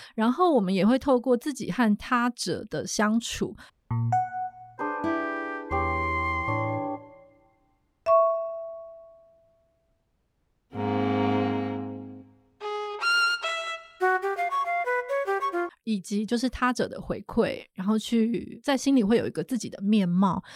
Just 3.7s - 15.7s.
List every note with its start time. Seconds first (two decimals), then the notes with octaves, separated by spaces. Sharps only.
3.91 A#2
4.12 F#5
4.79 D4 G#4 B4 C5
5.04 E4 G4
5.71 E2 E3 G4 C#5 C6
6.48 A2 D4 C#5
8.06 E5 C#6
10.75 G#2 A#3 C4
12.61 G#4
13.01 F6
13.43 E5
14.01 F#4
14.22 G4
14.37 F5
14.51 C#6
14.66 F5
14.86 B4
15.09 C#5
15.26 G4
15.41 C#6
15.52 F4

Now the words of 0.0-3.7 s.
然后我们也会透过自己和他者的相处，